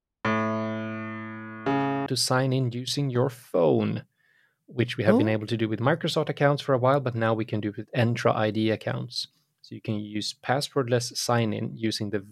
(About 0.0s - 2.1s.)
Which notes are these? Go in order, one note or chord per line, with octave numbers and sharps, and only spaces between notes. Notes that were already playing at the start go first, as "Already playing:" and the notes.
A2
C#3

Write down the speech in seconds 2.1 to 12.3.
to sign in using your phone, which we have been Oh. able to do with Microsoft accounts for a while, but now we can do it with Entra ID accounts. So you can use passwordless sign in using the